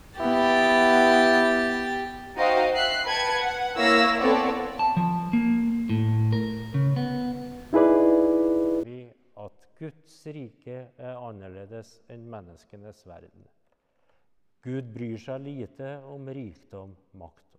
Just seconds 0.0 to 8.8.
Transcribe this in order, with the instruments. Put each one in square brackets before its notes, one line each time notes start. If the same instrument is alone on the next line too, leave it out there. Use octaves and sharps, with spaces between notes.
[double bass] B3 [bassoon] E4 [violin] G4 A6
[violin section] D#4 F#4 C5 D#5 F5 G5
E5 F#6 C7
B4 G5 A5 G#6 C#7
F#5
A#3 E4 C#5 F5 E6 A#6
B3 C4 A4 C#5 D5 F#5
[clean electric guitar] A5
F3
A#3
A2
A#4
C#3
B3
[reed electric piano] D#4 E4 G#4 B4 D5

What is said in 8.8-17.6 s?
vi at Guds rike er annerledes enn menneskenes verden. Gud bryr seg lite om rikdom, makt